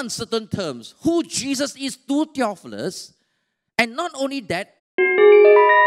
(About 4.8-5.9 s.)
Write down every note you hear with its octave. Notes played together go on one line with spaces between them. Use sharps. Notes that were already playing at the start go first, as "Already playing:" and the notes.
F#4
G#4
D7
D#5
B5
A#6